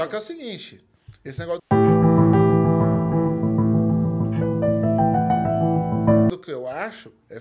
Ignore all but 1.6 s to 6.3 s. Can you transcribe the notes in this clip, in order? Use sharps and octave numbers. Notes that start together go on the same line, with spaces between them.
A2 G4
E3
E3
A2
A2 G4
E3
E3
A2
A2
E3
E3
A2
A2
E3
E3
A2
A2
E3
B4
E3
D5
A2
A2 E5
E3 G5
E3 F#5
A2 F#5
A2 E5
E3
E3
A2
A2 D5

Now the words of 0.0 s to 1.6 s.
Só que é o seguinte, esse negócio